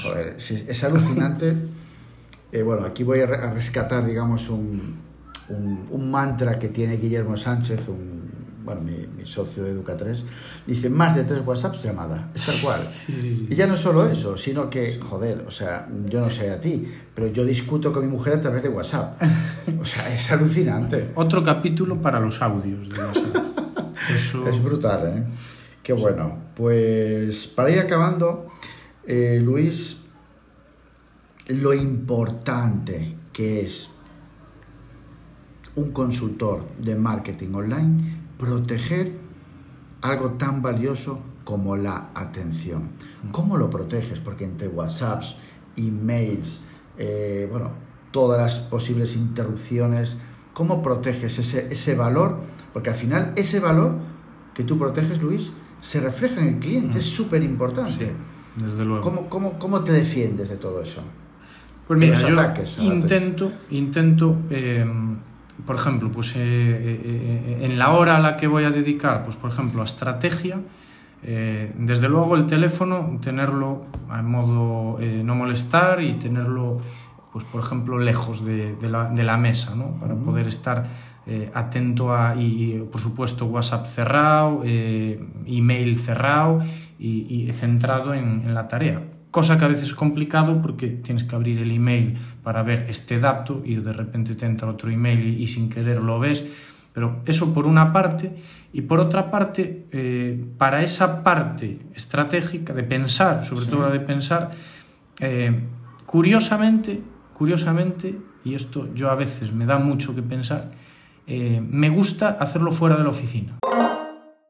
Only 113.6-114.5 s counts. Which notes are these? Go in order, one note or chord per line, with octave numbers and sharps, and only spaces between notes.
C5
A#3
D#4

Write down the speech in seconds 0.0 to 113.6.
Joder, es alucinante. Eh, bueno, aquí voy a, rescatar, digamos, un, un, mantra que tiene Guillermo Sánchez, un, bueno, mi, socio de Educa3, dice más de tres WhatsApps llamada, es tal cual. Y ya no solo eso, sino que, joder, o sea, yo no sé a ti, pero yo discuto con mi mujer a través de WhatsApp. O sea, es alucinante. Otro capítulo para los audios de WhatsApp. Es brutal, ¿eh? Qué bueno. Pues para ir acabando, eh, Luis, lo importante que es un consultor de marketing online proteger algo tan valioso como la atención. ¿Cómo lo proteges? Porque entre WhatsApps, emails, eh, bueno, todas las posibles interrupciones, ¿cómo proteges ese, ese valor? Porque al final ese valor que tú proteges, Luis, se refleja en el cliente, es súper importante. desde luego. ¿Cómo, cómo, ¿Cómo te defiendes de todo eso? Pues mira, yo intento, intento eh, por ejemplo, pues eh, eh, en la hora a la que voy a dedicar, pues por ejemplo, a estrategia, desde luego el teléfono, tenerlo en modo no molestar y tenerlo, pues por ejemplo, lejos de, la, de la, mesa, ¿no? Para poder estar atento a, y, por supuesto, WhatsApp cerrado, email cerrado y, y centrado en, en la tarea cosa que a veces es complicado porque tienes que abrir el email para ver este dato y de repente te entra otro email y, sin querer lo ves. Pero eso por una parte y por otra parte, eh, para esa parte estratégica de pensar, sobre todo la de pensar, eh, curiosamente, curiosamente, y esto yo a veces me da mucho que pensar, eh, me gusta hacerlo fuera de la oficina.